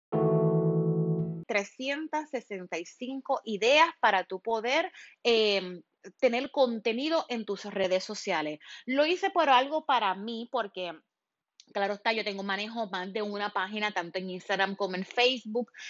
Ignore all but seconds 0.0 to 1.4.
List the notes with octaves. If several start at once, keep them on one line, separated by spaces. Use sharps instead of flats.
D#3 E3 A3 F#4 A4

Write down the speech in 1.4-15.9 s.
365 ideas para tu poder em, tener contenido en tus redes sociales. Lo hice por algo para mí porque Claro está, yo tengo manejo más de una página, tanto en Instagram como en Facebook.